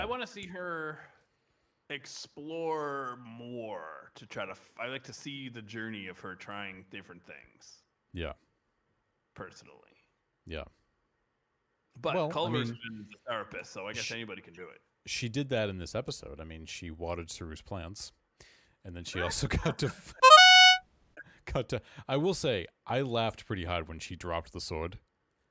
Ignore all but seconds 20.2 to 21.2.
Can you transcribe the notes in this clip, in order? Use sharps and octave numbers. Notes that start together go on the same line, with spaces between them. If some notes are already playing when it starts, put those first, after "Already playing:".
C5
D#5
F#5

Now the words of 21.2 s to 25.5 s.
got to. I will say, I laughed pretty hard when she dropped the sword.